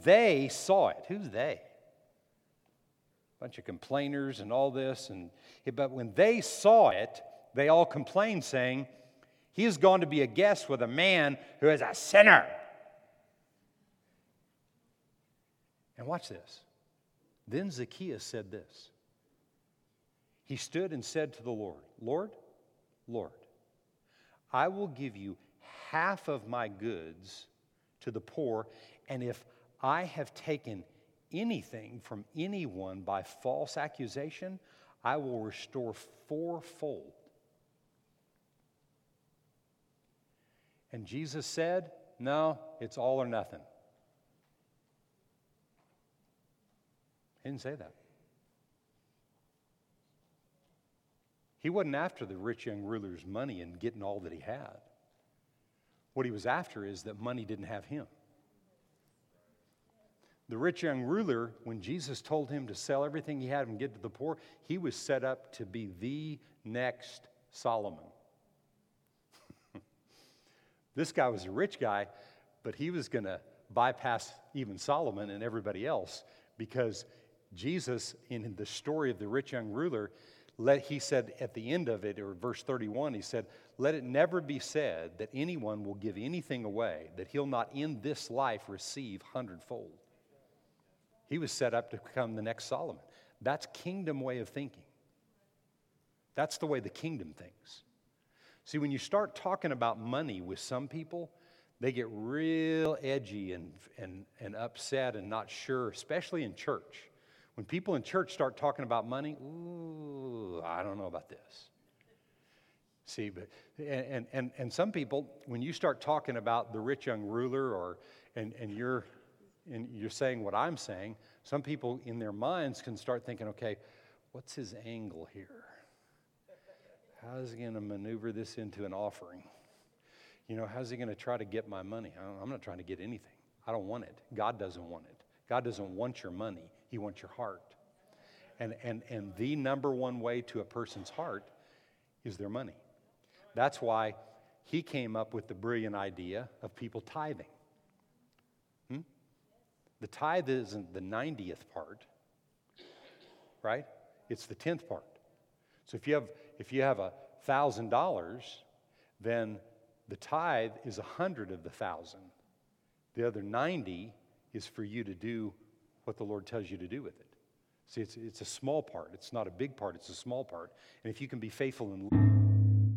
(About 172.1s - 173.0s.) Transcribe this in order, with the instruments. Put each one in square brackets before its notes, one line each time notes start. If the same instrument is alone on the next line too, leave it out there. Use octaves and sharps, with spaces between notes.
[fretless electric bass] G#2 C4 D4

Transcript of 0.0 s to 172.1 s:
they saw it, who's they? A bunch of complainers and all this, and but when they saw it, they all complained, saying, he is going to be a guest with a man who is a sinner. And watch this. Then Zacchaeus said this He stood and said to the Lord, Lord, Lord, I will give you half of my goods to the poor, and if I have taken anything from anyone by false accusation, I will restore fourfold. And Jesus said, No, it's all or nothing. He didn't say that. He wasn't after the rich young ruler's money and getting all that he had. What he was after is that money didn't have him. The rich young ruler, when Jesus told him to sell everything he had and get to the poor, he was set up to be the next Solomon. this guy was a rich guy, but he was going to bypass even Solomon and everybody else because Jesus, in the story of the rich young ruler, let, he said at the end of it, or verse 31, he said, Let it never be said that anyone will give anything away, that he'll not in this life receive hundredfold. He was set up to become the next Solomon. That's kingdom way of thinking. That's the way the kingdom thinks. See, when you start talking about money with some people, they get real edgy and, and, and upset and not sure, especially in church. When people in church start talking about money, ooh, I don't know about this. See, but and, and, and some people, when you start talking about the rich young ruler or and, and you're and you're saying what I'm saying, some people in their minds can start thinking, okay, what's his angle here? How is he going to maneuver this into an offering? You know, how's he going to try to get my money? I'm not trying to get anything. I don't want it. God doesn't want it. God doesn't want your money, He wants your heart. And, and, and the number one way to a person's heart is their money. That's why he came up with the brilliant idea of people tithing. Hmm? The tithe isn't the 90th part, right? It's the 10th part. So if you have, if you have a $1,000, then the tithe is a hundred of the thousand. The other 90 is for you to do what the Lord tells you to do with it. See, it's, it's a small part. It's not a big part, it's a small part. And if you can be faithful in